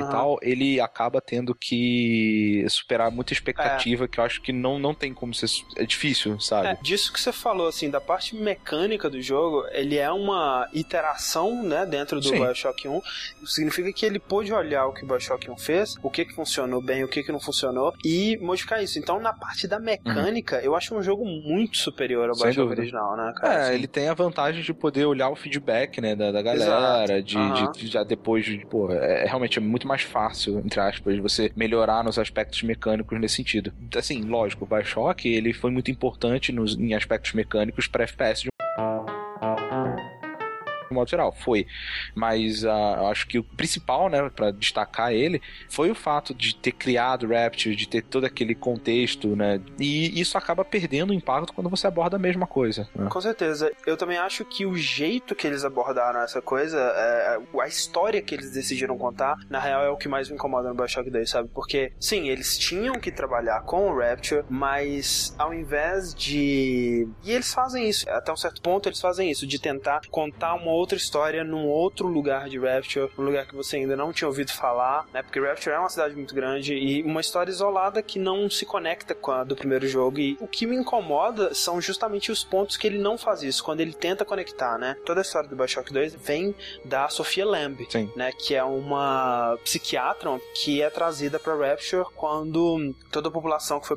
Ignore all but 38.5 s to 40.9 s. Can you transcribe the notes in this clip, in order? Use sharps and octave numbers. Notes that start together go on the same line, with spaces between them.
E5
A2
G#3
A2
G#4
C3
B1
A#5
D#4
A4
D5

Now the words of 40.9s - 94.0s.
um modo geral, foi. Mas uh, eu acho que o principal, né, para destacar ele, foi o fato de ter criado Rapture, de ter todo aquele contexto, né, e isso acaba perdendo impacto quando você aborda a mesma coisa. Né? Com certeza. Eu também acho que o jeito que eles abordaram essa coisa, é, a história que eles decidiram contar, na real é o que mais me incomoda no Bioshock 2, sabe? Porque, sim, eles tinham que trabalhar com o Rapture, mas ao invés de. E eles fazem isso, até um certo ponto eles fazem isso, de tentar contar uma outra história num outro lugar de Rapture, um lugar que você ainda não tinha ouvido falar, né? Porque Rapture é uma cidade muito grande e uma história isolada que não se conecta com a do primeiro jogo. E o que me incomoda são justamente os pontos que ele não faz isso, quando ele tenta conectar, né? Toda a história do Bioshock 2 vem da Sofia Lamb, Sim. né? Que é uma psiquiatra que é trazida para Rapture quando toda a população que foi